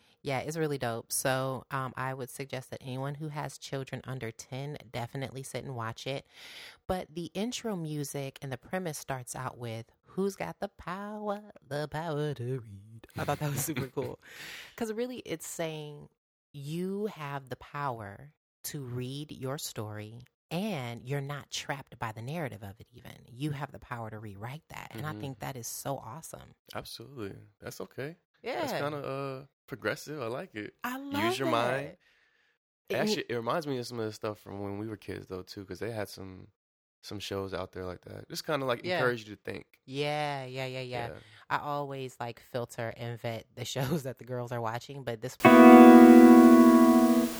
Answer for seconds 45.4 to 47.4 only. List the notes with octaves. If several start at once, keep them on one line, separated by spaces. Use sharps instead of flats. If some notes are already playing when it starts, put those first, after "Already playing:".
A#3 B3 E4 F#4